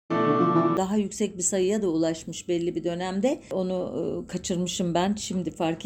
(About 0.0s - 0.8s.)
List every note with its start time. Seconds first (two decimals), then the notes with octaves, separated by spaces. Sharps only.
0.10 B2 E3 A3 D4 A4 D5
0.26 D3
0.40 F3
0.55 E3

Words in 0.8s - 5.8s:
daha yüksek bir sayıya da ulaşmış belli bir dönemde. Onu kaçırmışım ben şimdi fark